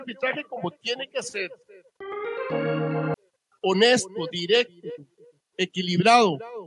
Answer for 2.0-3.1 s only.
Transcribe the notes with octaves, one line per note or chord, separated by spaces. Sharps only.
G4
G#4
A#4
C5
D#3 A#3 C#4 C#5
C5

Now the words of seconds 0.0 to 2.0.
arbitraje como tiene que ser,